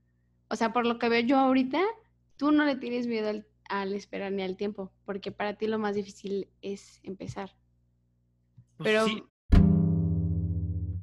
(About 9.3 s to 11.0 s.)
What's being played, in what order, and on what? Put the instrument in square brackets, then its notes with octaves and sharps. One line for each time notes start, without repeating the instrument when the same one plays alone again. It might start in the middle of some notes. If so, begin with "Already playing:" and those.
[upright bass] E2 G2